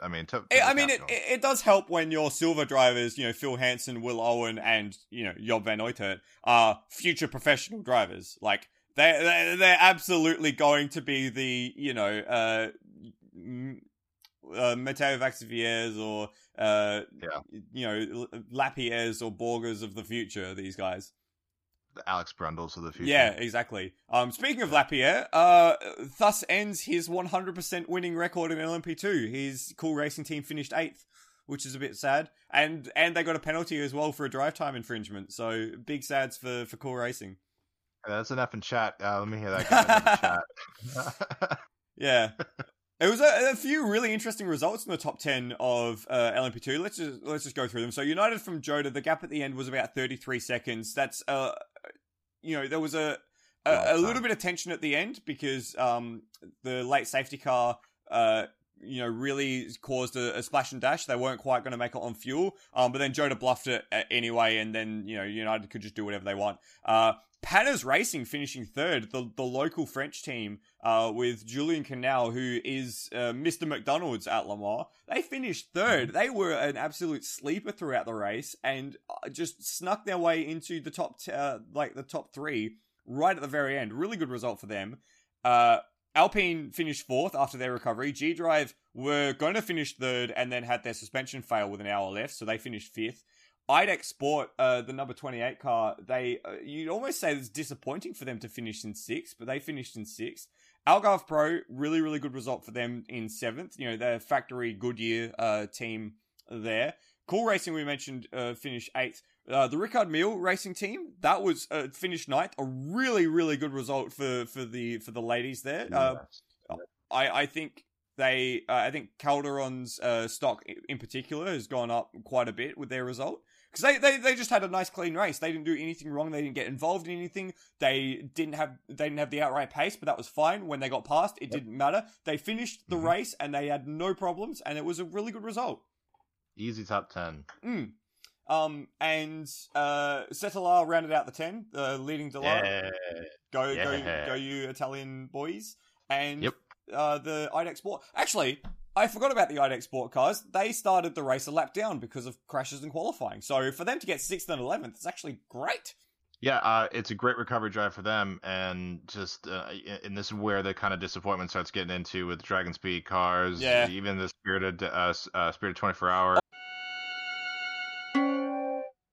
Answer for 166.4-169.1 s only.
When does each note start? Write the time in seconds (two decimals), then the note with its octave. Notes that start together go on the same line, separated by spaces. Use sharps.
166.58 F#5 F6 F#6
168.15 C#4 C5 D5 G5